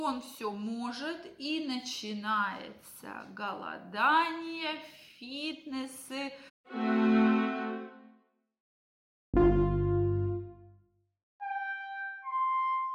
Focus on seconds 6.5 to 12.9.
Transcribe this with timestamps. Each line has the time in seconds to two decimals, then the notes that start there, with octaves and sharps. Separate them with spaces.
6.70 A3 C4 F#4
9.34 G1 F4
11.43 G5
12.25 C6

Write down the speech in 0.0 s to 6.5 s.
он все может, и начинается голодание, фитнесы,